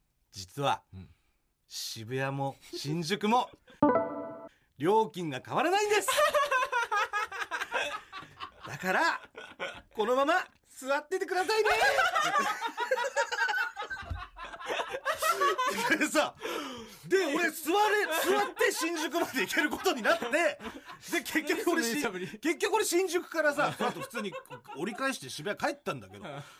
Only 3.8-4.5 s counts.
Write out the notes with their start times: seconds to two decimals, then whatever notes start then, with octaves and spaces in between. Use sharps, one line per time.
3.83 D4
3.89 B4
3.95 E5